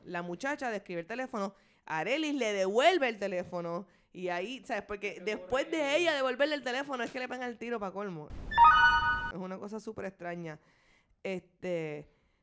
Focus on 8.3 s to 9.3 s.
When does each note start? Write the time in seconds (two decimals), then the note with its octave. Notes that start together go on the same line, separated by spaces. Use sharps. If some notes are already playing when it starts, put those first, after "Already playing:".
8.51 A6
8.58 A#5
8.64 D#6
8.71 F#6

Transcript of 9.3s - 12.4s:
Es una cosa súper extraña. Este.